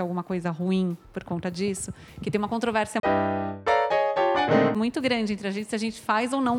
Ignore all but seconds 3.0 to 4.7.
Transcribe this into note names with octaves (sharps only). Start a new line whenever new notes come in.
G2 E4 G4 B4 D#5
A4 B4 C#5 D5 F5 A#5
G#4 C#5 D#5 G#5
F4 G4 C#5 A5
D4 D5 F#5 G#5
A#2 D3 D#3 G#3 A3 C4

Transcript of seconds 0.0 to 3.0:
alguma coisa ruim por conta disso? Que tem uma controvérsia